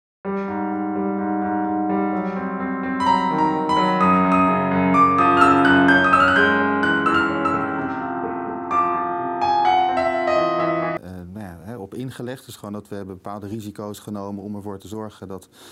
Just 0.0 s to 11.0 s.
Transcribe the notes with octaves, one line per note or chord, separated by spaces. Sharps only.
G3
G#2
G#2
G3
G#2
G#2
G#2
G3
F#3
C4
C4
C4
B5
F#3 A#5
D#3
A#5
D#3
B5
F#3
F#2 D#6
F#2
D#6
C#3
F#2
F#2 D6
F3 D#6
F6
C#3 E6
F#2 F#6
C#4 G6
D#6
C#4 E6
F6
F#6
G#3 G6
C#4
E3 F#6
E3 E6
F6
C#4
E6
A2
C3
F3
A3
A3
F3 D6
F3
C3
C3 G#5
F4 F#5
C4
E5
F4
D#5
E3
E3 E5
E3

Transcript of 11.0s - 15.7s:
nou ja, op ingelegd. Dus gewoon dat we hebben bepaalde risico's genomen om ervoor te zorgen dat